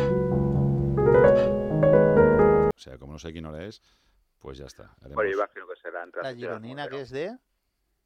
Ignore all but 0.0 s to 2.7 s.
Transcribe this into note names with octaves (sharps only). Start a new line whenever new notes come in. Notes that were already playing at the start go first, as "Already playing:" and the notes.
Already playing: C#2 B4
F#3
C#2
C#2
C#2
G#4
B2 A#4
B4
G#3 C#5
G#3
D#3
C#5
G#3 B4
D#2 A#4
G#3 G#4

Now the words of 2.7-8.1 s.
O sea, como no sé a quién hora es, pues ya está. Haremos- Bueno, yo imagino que será entre La Gironina, que es de.